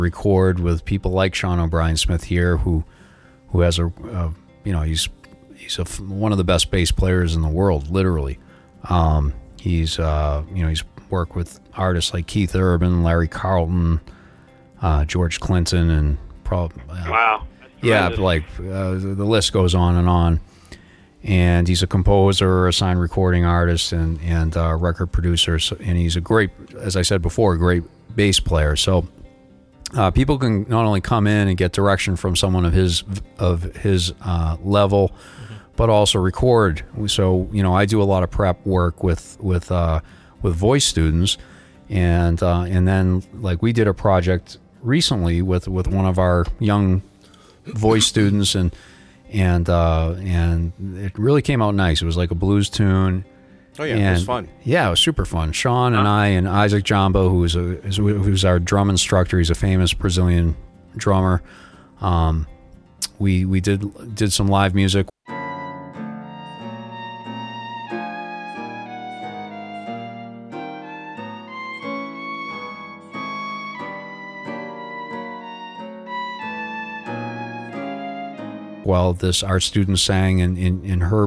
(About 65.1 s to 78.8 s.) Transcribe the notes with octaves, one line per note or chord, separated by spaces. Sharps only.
F#2 D3 F3 A#3 B5
F2 D3 F3 A3
A#5
A#2 F#3 A3
A#5
A#2 F#3 A3 C4 A#5
F3 A3 D4 F4 G#5
A#2 G3 A#3 D#4 G4
F#5
G#2 D#3 G#3 B3 E4
F5
A#2 G3 A#3
D#3 G3 C4 F4 G5
A5
A2 F#3 B3 A#5
C6
E3 A3 C#4 C#6
C#6
G2 E3 G#3 B3
D#3 G#3 C4 E4 A4 C#6
D#3 G3 B3 D4 G4 B5
D#3 F#3 A#3 D4 G4
B5
F#3 A#3 D#4
A#5
F#3 A3 C4
B5
G2 E3 A3 A5
A#2 F#3 B3 D#4 G#5
D#3 G#3 C#4 E4 G4 F5
A2 E3 G#3 C4 D#4 D#5